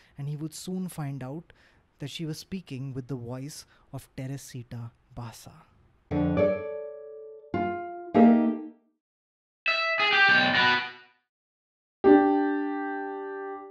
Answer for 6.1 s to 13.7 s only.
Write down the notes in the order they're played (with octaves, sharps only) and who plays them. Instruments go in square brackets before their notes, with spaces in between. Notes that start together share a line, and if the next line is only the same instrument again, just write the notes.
[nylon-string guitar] F2 D3
A4 C#5 D5
F4
A#3 D#4 G4 A4 D#5 E5
[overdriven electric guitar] E5
G#4
G4
B1 G5
F#4 B4
[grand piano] D4 G4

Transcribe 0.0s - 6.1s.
And he would soon find out that she was speaking with the voice of Teresita Basa.